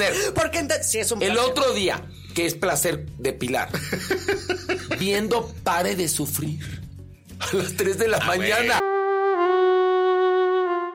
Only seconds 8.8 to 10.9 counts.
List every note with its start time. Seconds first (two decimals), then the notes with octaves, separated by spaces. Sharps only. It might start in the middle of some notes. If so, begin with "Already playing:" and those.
Already playing: G4
9.36 F4
9.46 F#4
10.67 F4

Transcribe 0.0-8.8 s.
placer. Porque entonces, sí, es un El placer. otro día, que es placer de Pilar, viendo Pare de Sufrir a las 3 de la mañana.